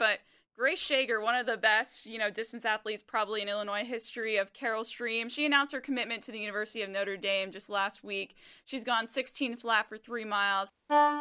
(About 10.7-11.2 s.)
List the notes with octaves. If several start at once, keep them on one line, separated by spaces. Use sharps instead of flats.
D4